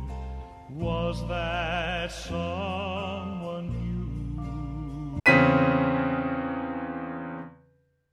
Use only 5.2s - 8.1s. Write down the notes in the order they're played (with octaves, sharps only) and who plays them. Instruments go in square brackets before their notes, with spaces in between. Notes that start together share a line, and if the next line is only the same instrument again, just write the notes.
[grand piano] E2 C#3 C4 C#4 B6 D#7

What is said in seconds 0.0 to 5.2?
Was that someone you?